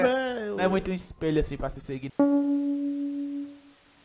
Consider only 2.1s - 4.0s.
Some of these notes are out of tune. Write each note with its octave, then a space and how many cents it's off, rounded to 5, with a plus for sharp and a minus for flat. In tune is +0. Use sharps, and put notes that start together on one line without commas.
C#4 +40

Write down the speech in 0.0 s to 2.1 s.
é, é, Não é muito um espelho assim pra se seguir